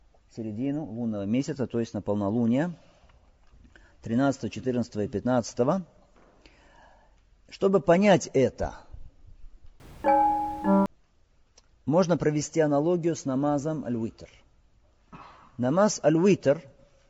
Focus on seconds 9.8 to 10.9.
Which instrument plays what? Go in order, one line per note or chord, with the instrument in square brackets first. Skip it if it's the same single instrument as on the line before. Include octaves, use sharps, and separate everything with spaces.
[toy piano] D#4 C#5 G#5
[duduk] G3 [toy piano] D#4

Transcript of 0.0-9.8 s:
середину лунного месяца, то есть на полнолуние, 13, 14 и 15. Чтобы понять это,